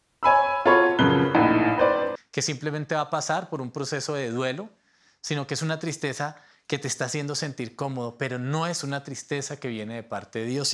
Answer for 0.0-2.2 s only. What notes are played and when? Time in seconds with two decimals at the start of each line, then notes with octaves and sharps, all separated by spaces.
0.23 C#5 G#5 B5 E6
0.66 F4 F#4 A4 C#5 B5 C#6
0.99 F#2 C#3 F3 B4 F#6 G7
1.35 A#1 A2 D#4
1.78 B4 C5 D5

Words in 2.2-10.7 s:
que simplemente va a pasar por un proceso de duelo, sino que es una tristeza que te está haciendo sentir cómodo, pero no es una tristeza que viene de parte de Dios.